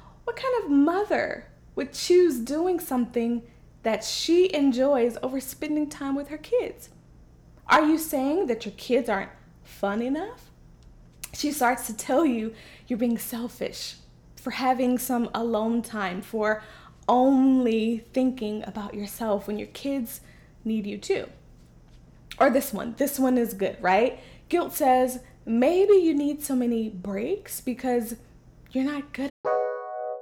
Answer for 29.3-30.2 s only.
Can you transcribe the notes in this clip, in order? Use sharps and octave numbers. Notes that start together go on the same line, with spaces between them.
G#4 B4 C#5 D#5 F#5